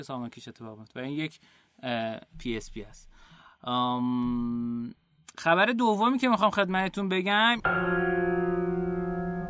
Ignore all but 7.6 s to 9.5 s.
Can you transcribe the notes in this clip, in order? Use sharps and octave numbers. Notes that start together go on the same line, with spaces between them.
F3 F#3 C#5 F#5 F6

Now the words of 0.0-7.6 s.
سامان کیش اتفاق و این یک PSP است. خبر دومی که می‌خوام خدمتتون بگم